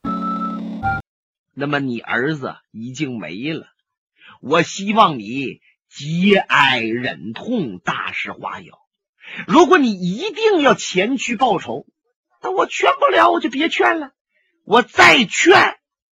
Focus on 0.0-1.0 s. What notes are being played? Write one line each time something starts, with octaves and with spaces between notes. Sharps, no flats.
F#3 A3 C#4 E6
D1 D2 G#2 G5 F6